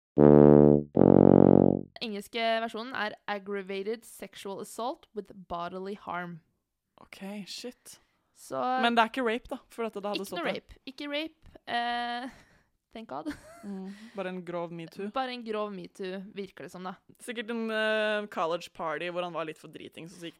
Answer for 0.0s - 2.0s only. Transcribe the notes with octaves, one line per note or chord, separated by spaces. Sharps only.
D2
F#1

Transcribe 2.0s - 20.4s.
engelske versjonen er 'aggravated sexual assault with bodily harm'. OK, shit. Så Men det er ikke rape, da? For dette det hadde ikke stått noe rape. Ikke rape. Eh, thank God. Mm, bare en grov metoo. Bare en grov metoo, virker det som, da. Sikkert en uh, college party hvor han var litt for driting, så gikk